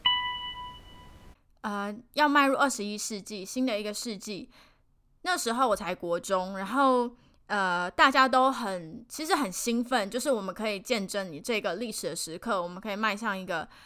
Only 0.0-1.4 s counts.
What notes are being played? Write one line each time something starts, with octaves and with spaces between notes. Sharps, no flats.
B5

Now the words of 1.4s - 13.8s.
呃，要迈入二十一世纪，新的一个世纪。那时候我才国中，然后呃，大家都很其实很兴奋，就是我们可以见证你这个历史的时刻，我们可以迈向一个